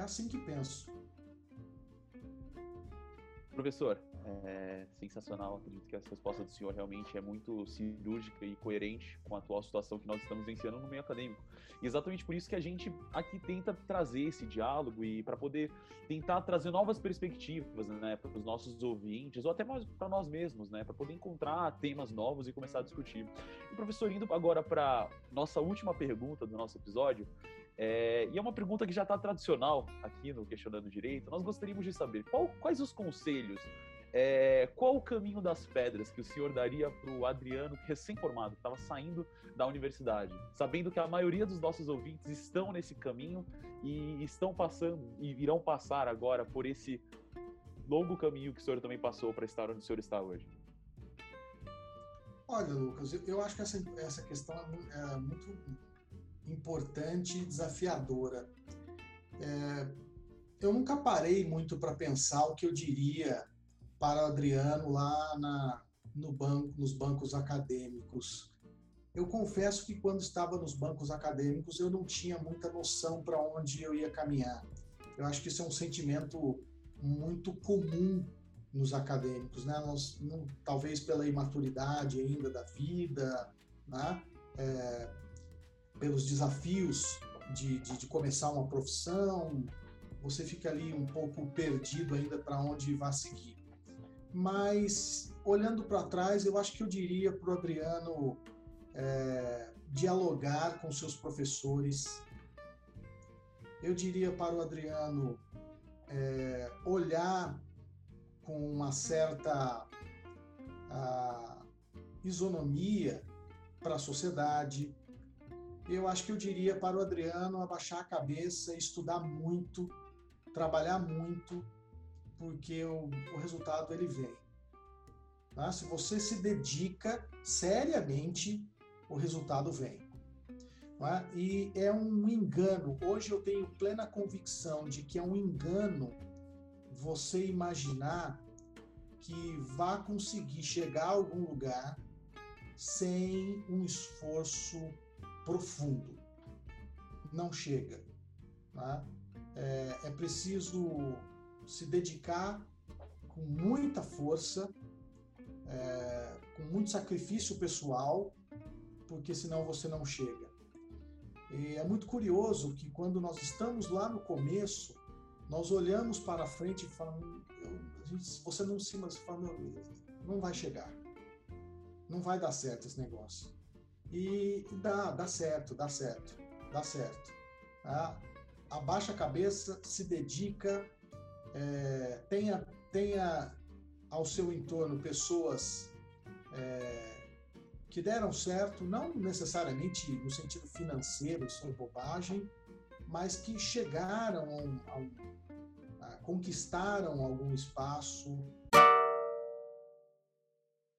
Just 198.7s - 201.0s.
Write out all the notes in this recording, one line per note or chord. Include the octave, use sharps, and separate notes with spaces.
A#4 D5 E5 F#5